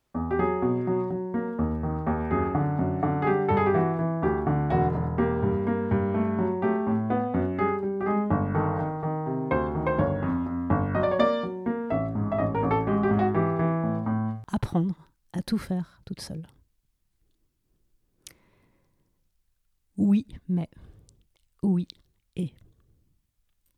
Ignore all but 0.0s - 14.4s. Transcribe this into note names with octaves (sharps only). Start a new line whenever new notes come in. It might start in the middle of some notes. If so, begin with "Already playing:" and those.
E2
G4
F#3 G#4
B2
F#3
F#3
A#3
D#2
D#3
D#2
F#2 G#4
D3
F#2
D3
G#4
G3 G4
G2 A4
G#4
G4
E3 F#4
E3
D2 G4
D3
E1 F#4
E1
A#3 G4
G2
A#3
G2
A3
F#3
A3 G4
A2
B3
F#2
G3 G#4
G3
G4
G#3 G#4
G1
D#3 A4
D#3
D#3
C3
D2 C5
D#3
C5
G1 C#5
F2
F2
G1
F#3 D#5
D5
C#5
A#3 D5
F#3
A#3
A1 E5
G#2
E5
A1 D#5
A#4
A1
A4
G#3 G4
G4
G#2
F#4
E3 G4
E3
A2
A2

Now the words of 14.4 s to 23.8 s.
apprendre à tout faire toute seule. Oui, mais. Oui, et.